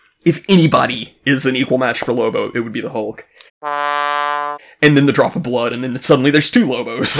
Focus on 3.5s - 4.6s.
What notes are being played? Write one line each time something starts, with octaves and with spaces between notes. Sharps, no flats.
D3